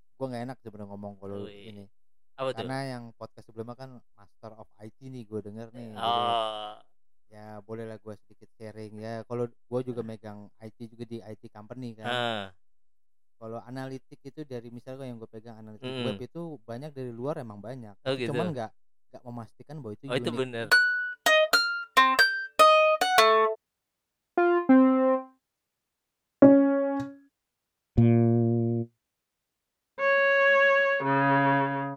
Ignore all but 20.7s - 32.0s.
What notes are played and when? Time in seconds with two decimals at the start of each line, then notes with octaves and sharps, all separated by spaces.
20.72 F#6
21.26 D#5
21.53 F6
21.97 C4
22.19 G6
22.59 D#5
23.01 F#5
23.18 A3
24.37 F4
24.69 C4
26.42 C#4
27.98 A#2
30.00 C#5
31.04 C#3